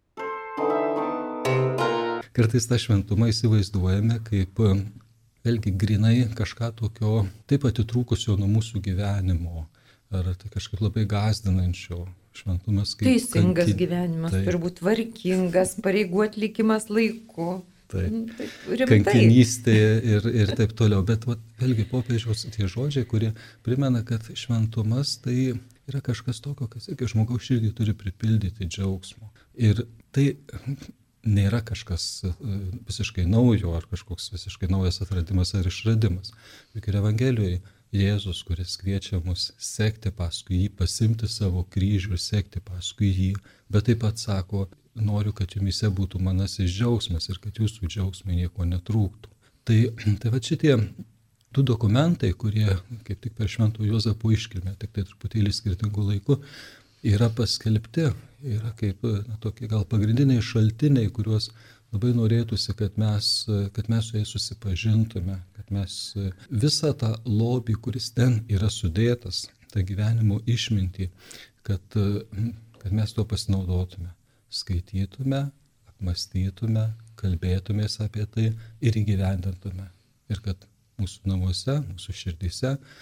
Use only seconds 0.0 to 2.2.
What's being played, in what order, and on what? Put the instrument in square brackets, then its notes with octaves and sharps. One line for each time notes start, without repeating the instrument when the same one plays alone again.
[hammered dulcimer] A4 C5
D3 E3 D#4
E5
D#3 B3 A5
[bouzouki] C3
[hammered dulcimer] A#2 A4 F#5 [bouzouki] F4 A#4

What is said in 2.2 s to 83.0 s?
kartais tą šventumą įsivaizduojame kaip e, vėlgi grinai kažką tokio taip atitrūkusio nuo mūsų gyvenimo, ar tai kažkaip labai gazdinančio. Šventumas kaip... Teisingas kankin... gyvenimas, taip. turbūt tvarkingas, pareigų atlikimas laiku. Taip. Mm, taip kankinystė ir, ir taip toliau. Bet vat, vėlgi popiežiaus tie žodžiai, kurie primena, kad šventumas tai yra kažkas tokio, kas irgi žmogaus širdį turi pripildyti džiaugsmo. Ir tai nėra kažkas e, visiškai naujo ar kažkoks visiškai naujas atradimas ar išradimas. Juk ir Evangelijoje Jėzus, kuris kviečia mus sekti paskui jį, pasimti savo kryžių ir sekti paskui jį, bet taip pat sako, noriu, kad jumise būtų manasis džiaugsmas ir kad jūsų džiaugsmai nieko netrūktų. Tai, tai va šitie du dokumentai, kurie kaip tik per Švento Juozapo iškilmę, tik tai truputėlį skirtingų laikų, yra paskelbti, yra kaip na, tokie gal pagrindiniai šaltiniai, kuriuos labai norėtųsi, kad mes, kad mes su jais susipažintume, kad mes visą tą lobį, kuris ten yra sudėtas, tą gyvenimo išmintį, kad, kad mes tuo pasinaudotume, skaitytume, apmastytume, kalbėtumės apie tai ir įgyvendintume. Ir kad mūsų namuose, mūsų širdise